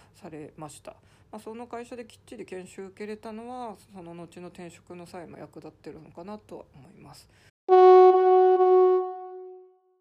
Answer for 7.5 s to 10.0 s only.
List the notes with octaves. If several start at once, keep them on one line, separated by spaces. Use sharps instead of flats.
F#4
F#4
F#4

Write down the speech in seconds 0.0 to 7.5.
されました、まあ、その会社できっちり研修受けれたのはその後の転職の際も役立ってるのかなとは思います。